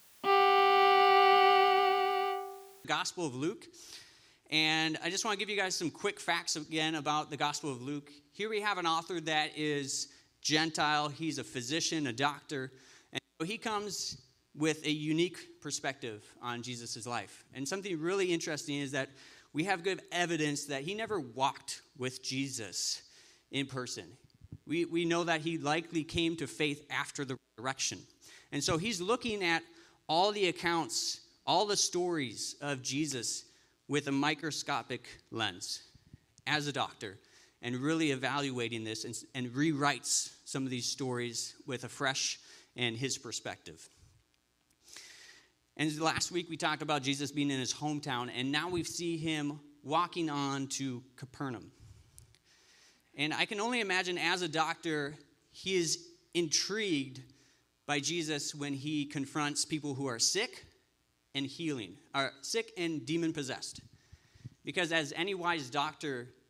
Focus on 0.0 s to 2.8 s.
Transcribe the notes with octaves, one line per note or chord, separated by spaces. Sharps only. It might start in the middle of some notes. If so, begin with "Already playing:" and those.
G4 F#5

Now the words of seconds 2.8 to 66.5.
Gospel of Luke. And I just want to give you guys some quick facts again about the Gospel of Luke. Here we have an author that is Gentile, he's a physician, a doctor, and so he comes with a unique perspective on Jesus' life. And something really interesting is that we have good evidence that he never walked with Jesus in person. We, we know that he likely came to faith after the resurrection. And so he's looking at all the accounts, all the stories of Jesus with a microscopic lens as a doctor and really evaluating this and, and rewrites some of these stories with a fresh and his perspective. And last week we talked about Jesus being in his hometown, and now we see him walking on to Capernaum. And I can only imagine as a doctor, he is intrigued by Jesus when he confronts people who are sick and healing, are sick and demon possessed. Because as any wise doctor